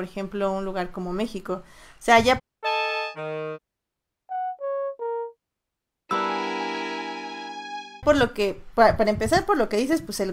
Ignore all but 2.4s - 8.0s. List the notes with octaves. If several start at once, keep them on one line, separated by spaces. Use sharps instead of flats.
A4 D#5 G#5 A5
D#3
F#5
C#5
A#4
G3 B3 D4 E4 A#4 G#5 E6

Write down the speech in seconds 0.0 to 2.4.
ejemplo, un lugar como México? O sea, ya